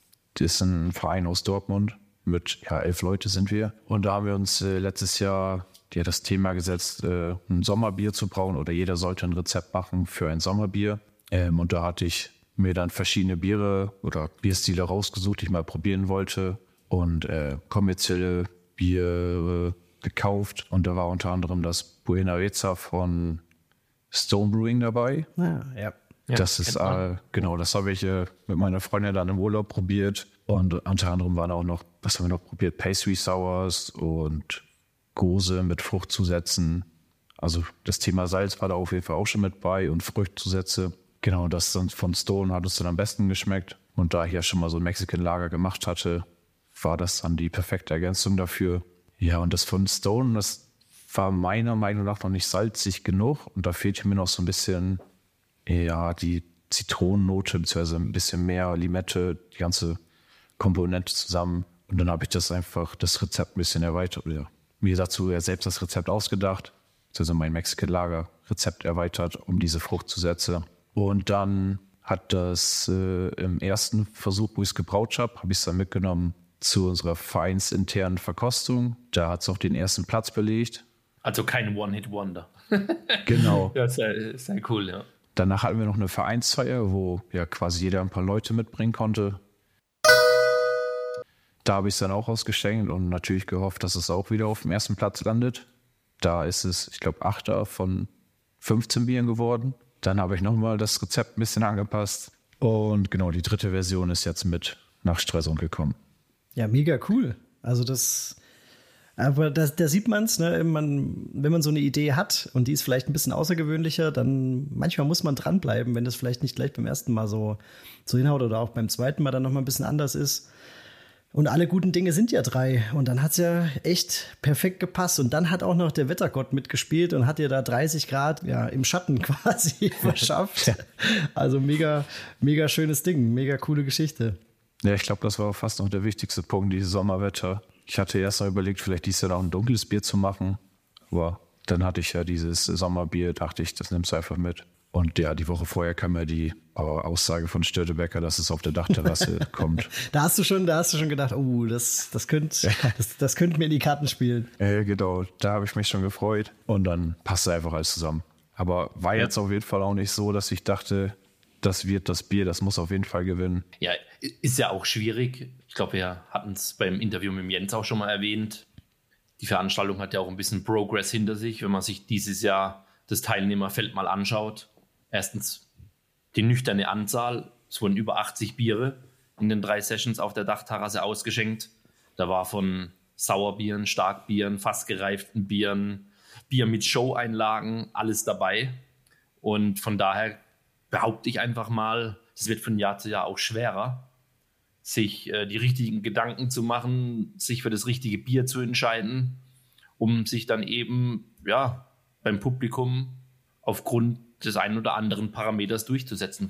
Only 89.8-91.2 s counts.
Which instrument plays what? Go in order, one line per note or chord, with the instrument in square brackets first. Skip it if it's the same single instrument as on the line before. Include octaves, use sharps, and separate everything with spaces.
[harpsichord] B4 D#5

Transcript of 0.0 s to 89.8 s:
Das ist ein Verein aus Dortmund. Mit ja, elf Leute sind wir. Und da haben wir uns äh, letztes Jahr ja, das Thema gesetzt, äh, ein Sommerbier zu brauen oder jeder sollte ein Rezept machen für ein Sommerbier. Ähm, und da hatte ich mir dann verschiedene Biere oder Bierstile rausgesucht, die ich mal probieren wollte und äh, kommerzielle Bier gekauft. Und da war unter anderem das Buena Reza von Stone Brewing dabei. Ah, ja. Ja, das ist, äh, genau, das habe ich äh, mit meiner Freundin dann im Urlaub probiert. Und unter anderem waren auch noch, was haben wir noch probiert? Pastry Sours und Gose mit Fruchtzusätzen. Also das Thema Salz war da auf jeden Fall auch schon mit bei und Fruchtzusätze. Genau, das dann von Stone hat uns dann am besten geschmeckt. Und da ich ja schon mal so ein Mexican Lager gemacht hatte, war das dann die perfekte Ergänzung dafür. Ja, und das von Stone, das war meiner Meinung nach noch nicht salzig genug. Und da fehlte mir noch so ein bisschen, ja, die Zitronennote, beziehungsweise ein bisschen mehr Limette, die ganze Komponente zusammen. Und dann habe ich das einfach, das Rezept ein bisschen erweitert. Ja, mir dazu ja selbst das Rezept ausgedacht, also mein Mexican Lager Rezept erweitert, um diese Fruchtzusätze. Und dann hat das äh, im ersten Versuch, wo ich es gebraut habe, habe ich es dann mitgenommen zu unserer vereinsinternen Verkostung. Da hat es auch den ersten Platz belegt. Also kein One-Hit-Wonder. genau. Ja, sehr, sehr cool, ja. Danach hatten wir noch eine Vereinsfeier, wo ja quasi jeder ein paar Leute mitbringen konnte.